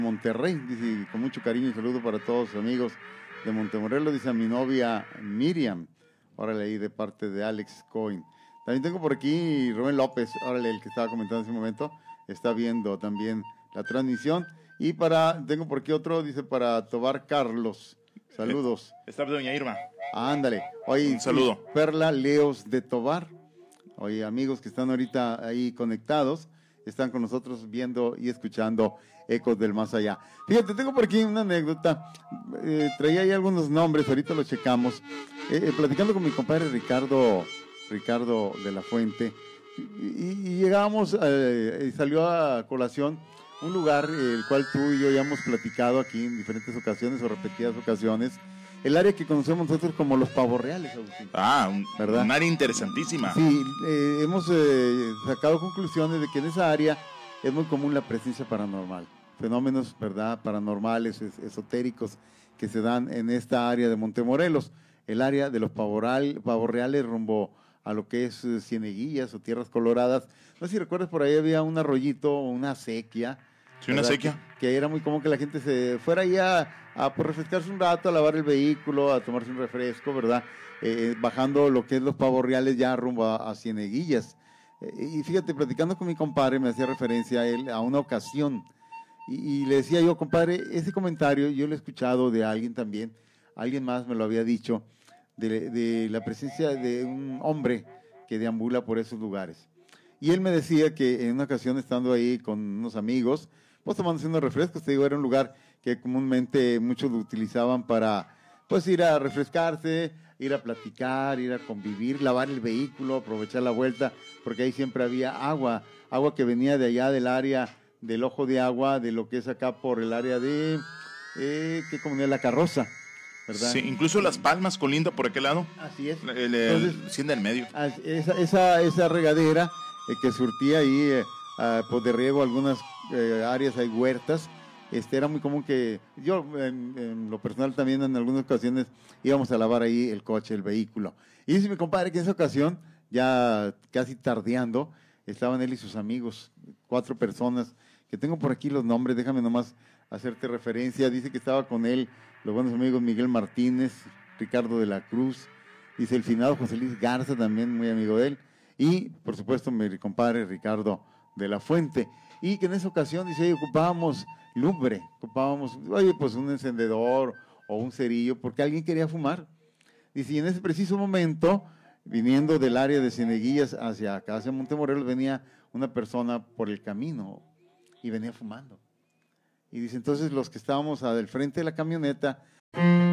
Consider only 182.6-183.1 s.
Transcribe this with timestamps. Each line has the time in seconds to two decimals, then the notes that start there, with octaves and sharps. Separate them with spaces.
182.75 F3